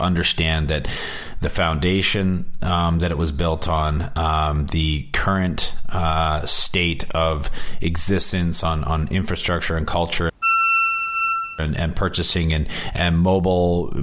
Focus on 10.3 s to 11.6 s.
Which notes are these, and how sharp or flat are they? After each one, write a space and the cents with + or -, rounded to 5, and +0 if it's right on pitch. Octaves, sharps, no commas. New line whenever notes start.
E6 +35